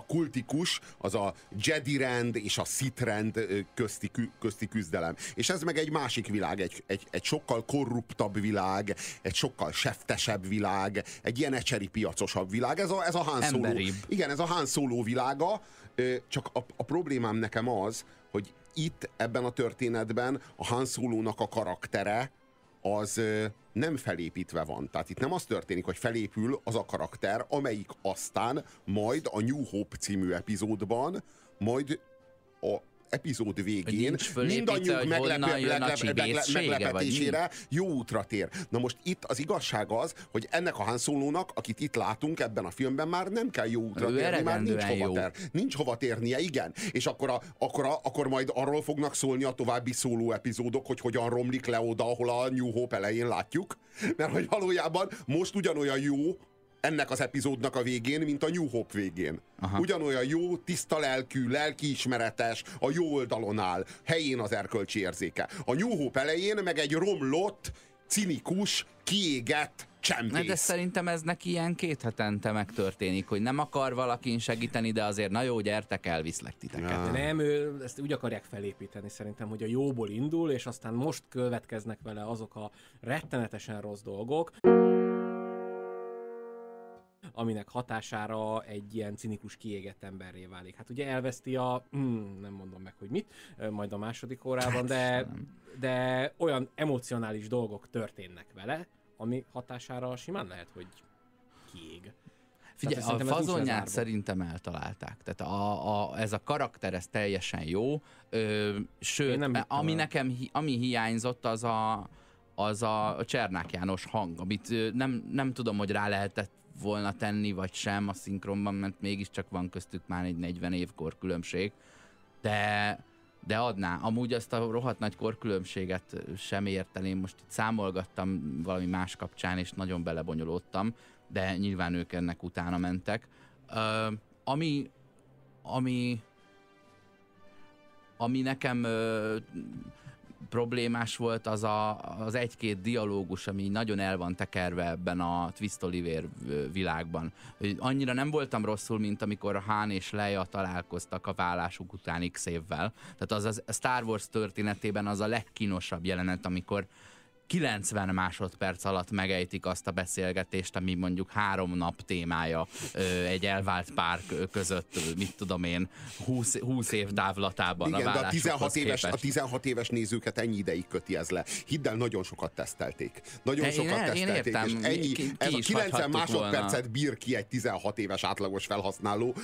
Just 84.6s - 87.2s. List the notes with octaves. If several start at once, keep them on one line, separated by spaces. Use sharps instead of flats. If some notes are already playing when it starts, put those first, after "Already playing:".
F#3 A#3